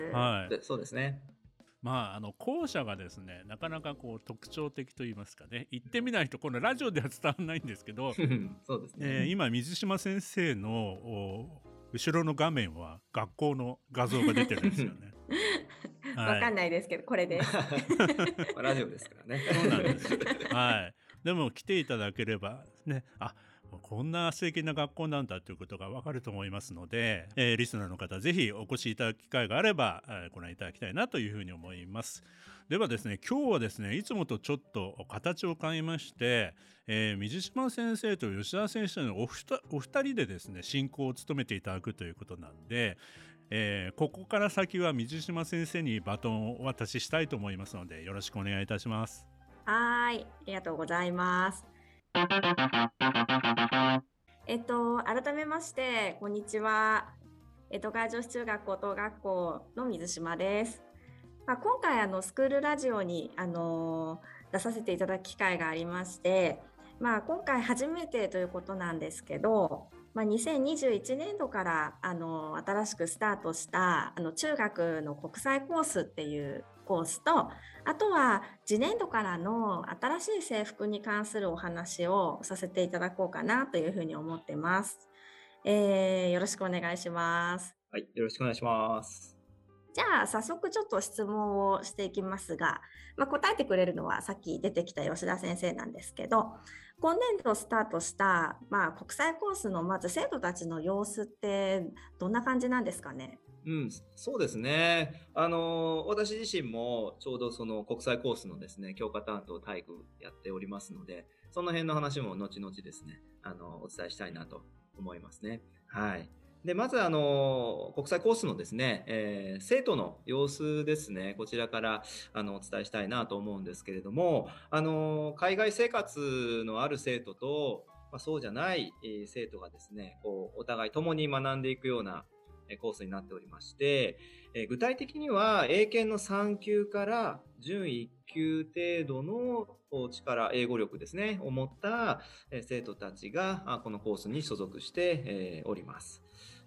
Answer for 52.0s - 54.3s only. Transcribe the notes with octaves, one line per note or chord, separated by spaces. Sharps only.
F3
G3
F3
C3
A#2
C3
A#2
C3
A#2
A#2
C3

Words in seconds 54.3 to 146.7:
えっと、改めまして、こんにちは。江戸川女子中学高等学校の水島です。まあ、今回、あの、スクールラジオに、あの出させていただく機会がありまして、まあ、今回初めてということなんですけど、まあ、2021年度からあの新しくスタートしたあの中学の国際コースっていうコースと、あとは次年度からの新しい制服に関するお話をさせていただこうかなというふうに思ってます。えー、よろしくお願いします。はい、よろしくお願いします。じゃあ、早速ちょっと質問をしていきますが、まあ、答えてくれるのはさっき出てきた吉田先生なんですけど、今年度スタートした、まあ、国際コースのまず生徒たちの様子ってどんな感じなんですかね？うん、そうですね。あの、私自身もちょうどその国際コースのですね、教科担当体育やっておりますので、その辺の話も後々ですね、あの、お伝えしたいなと思いますね。はい。で、まず、あの、国際コースのですね、えー、生徒の様子ですね、こちらから、あの、お伝えしたいなと思うんですけれども、あの、海外生活のある生徒と、まあ、そうじゃない、生徒がですね、こう、お互い共に学んでいくような、コースになっておりまして、え具体的には英検の3級から準1級程度の 力、英語力ですね、を持った生徒たちがこのコースに所属しております。